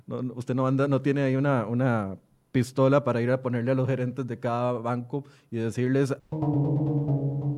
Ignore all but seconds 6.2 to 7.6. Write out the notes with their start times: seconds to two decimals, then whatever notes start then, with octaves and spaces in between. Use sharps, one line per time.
6.32 D#3
6.42 D3
6.53 C#3
6.65 D#3
6.76 D#3
6.86 D3
6.98 D3
7.08 C#3
7.42 D3